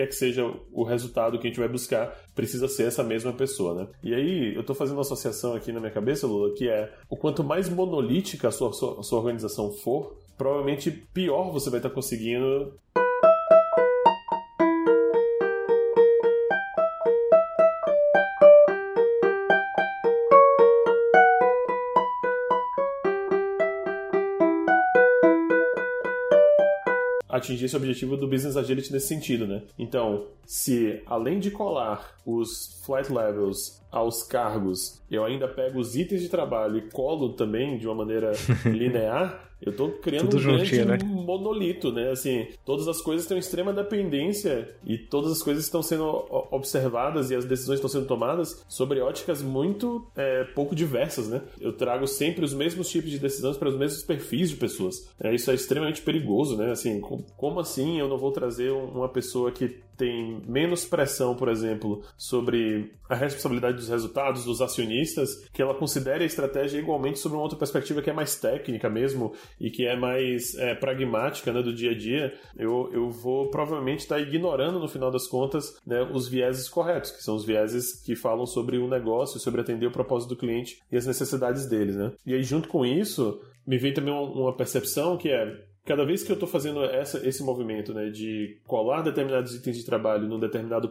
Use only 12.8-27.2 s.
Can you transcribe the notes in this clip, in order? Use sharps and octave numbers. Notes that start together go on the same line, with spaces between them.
B4
E5
E5
B4
A#5
A#5
E4
A#4
A#4
G4
A#4
A#4
A#4
G5
E5
A#4
E5
E5
D5
G5
D5
G4
A#4
G4
G5
G5
A#4
C#5
A#4
A#4
F#5
B4
B4
B5
B4
B5
C#5
G4
G4
E5
G4
G4
E4
F#5
B4
E4
B4
B4
B4
D5
G5
B4